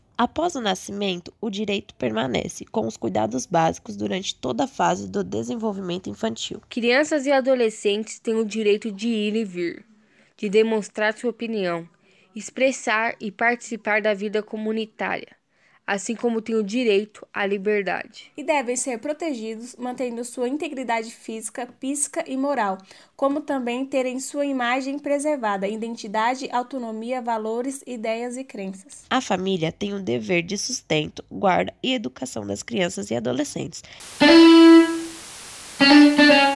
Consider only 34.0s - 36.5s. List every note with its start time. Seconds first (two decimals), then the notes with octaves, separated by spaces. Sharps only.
34.22 D4
34.28 E4
35.81 C#4
35.90 D4
36.18 D4
36.30 C#4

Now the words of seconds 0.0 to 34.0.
Após o nascimento, o direito permanece, com os cuidados básicos durante toda a fase do desenvolvimento infantil. Crianças e adolescentes têm o direito de ir e vir, de demonstrar sua opinião, expressar e participar da vida comunitária assim como têm o direito à liberdade. E devem ser protegidos, mantendo sua integridade física, psíquica e moral, como também terem sua imagem preservada, identidade, autonomia, valores, ideias e crenças. A família tem o dever de sustento, guarda e educação das crianças e adolescentes,